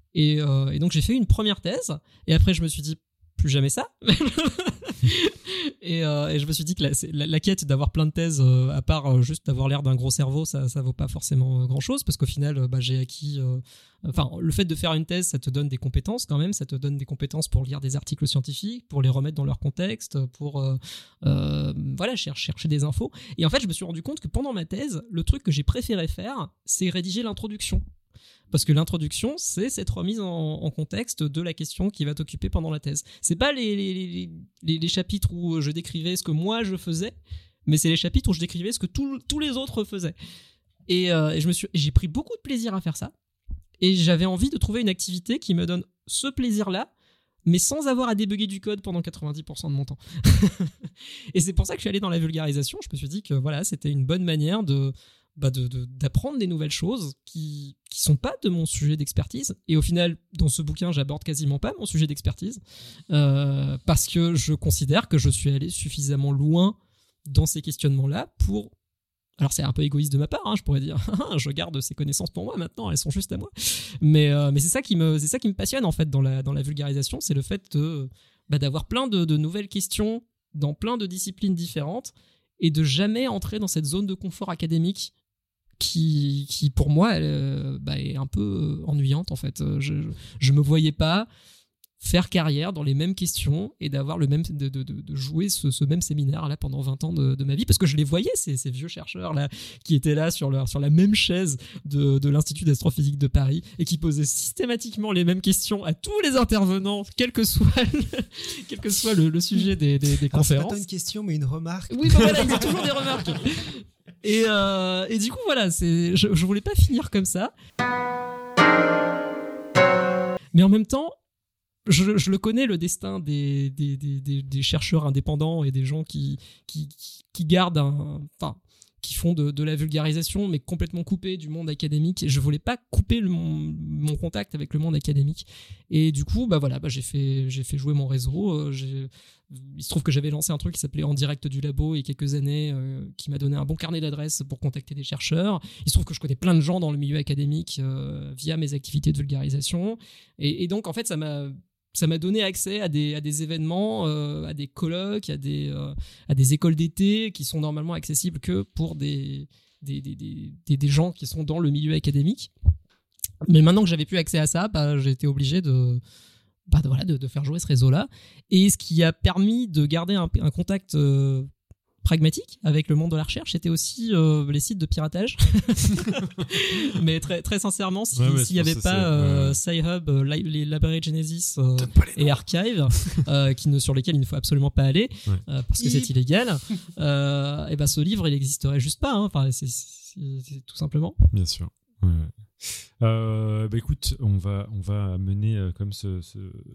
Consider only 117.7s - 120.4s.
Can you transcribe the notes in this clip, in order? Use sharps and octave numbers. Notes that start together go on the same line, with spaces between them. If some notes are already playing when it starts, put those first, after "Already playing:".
B3
C4 D4 D#4 G#4 A#4 D5
F#3 C4 F#4 C#5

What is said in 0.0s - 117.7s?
Et, euh, et donc j'ai fait une première thèse et après je me suis dit plus jamais ça. et, euh, et je me suis dit que la, la, quête d'avoir plein de thèses, euh, à part euh, juste d'avoir l'air d'un gros cerveau, ça, ça vaut pas forcément grand chose parce qu'au final, bah, j'ai acquis. Enfin, le fait de faire une thèse, ça te donne des compétences quand même. Ça te donne des compétences pour lire des articles scientifiques, pour les remettre dans leur contexte, pour voilà chercher des infos. Et en fait, je me suis rendu compte que pendant ma thèse, le truc que j'ai préféré faire, c'est rédiger l'introduction. Parce que l'introduction, c'est cette remise en, contexte de la question qui va t'occuper pendant la thèse. C'est pas les, les, chapitres où je décrivais ce que moi je faisais, mais c'est les chapitres où je décrivais ce que tous les autres faisaient. Et, euh, et je me suis, j'ai pris beaucoup de plaisir à faire ça. Et j'avais envie de trouver une activité qui me donne ce plaisir-là, mais sans avoir à débugger du code pendant 90% de mon temps. et c'est pour ça que je suis allé dans la vulgarisation. Je me suis dit que voilà, c'était une bonne manière de bah d'apprendre des nouvelles choses qui qui sont pas de mon sujet d'expertise. Et au final, dans ce bouquin, j'aborde quasiment pas mon sujet d'expertise euh, parce que je considère que je suis allé suffisamment loin dans ces questionnements-là pour alors c'est un peu égoïste de ma part, hein, je pourrais dire, je garde ces connaissances pour moi maintenant, elles sont juste à moi. Mais euh, mais c'est ça qui me c'est ça qui me passionne en fait dans la dans la vulgarisation, c'est le fait bah, d'avoir plein de, de nouvelles questions dans plein de disciplines différentes et de jamais entrer dans cette zone de confort académique qui qui pour moi elle, euh, bah, est un peu euh, ennuyante en fait. Euh, Je je me voyais pas faire carrière dans les mêmes questions et d'avoir le même de, de, de, jouer ce, ce même séminaire là pendant 20 ans de, de ma vie parce que je les voyais ces, ces vieux chercheurs là qui étaient là sur leur sur la même chaise de, de l'institut d'astrophysique de Paris et qui posaient systématiquement les mêmes questions à tous les intervenants quel que soit le, quel que soit le, le sujet des, des, des c'est pas conférences tant une question, mais une remarque. oui, bah voilà, il y a toujours des remarques. Et, euh, et du coup, voilà, c'est, je, je voulais pas finir comme ça,